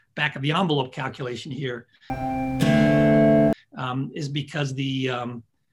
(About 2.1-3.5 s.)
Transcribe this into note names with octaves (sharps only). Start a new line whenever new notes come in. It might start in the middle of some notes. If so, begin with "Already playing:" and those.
Already playing: C3 C4 G5
E2 D3 A3 C4